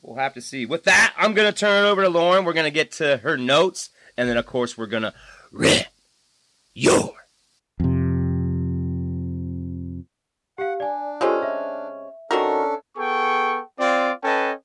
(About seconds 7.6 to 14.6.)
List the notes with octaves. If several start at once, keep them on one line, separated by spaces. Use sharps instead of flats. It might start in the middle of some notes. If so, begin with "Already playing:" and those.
F2 C3
G4 F5 F#5
D4 D5 G#5
C3 G#3 C#4 F4 G4 A4
E5
D#3 C#4 D4 F#4 A4 A#4
B3 G#4 A4 G5 C#6
C4 F4 D5
C#4 A4 B4 D#5 G5 A5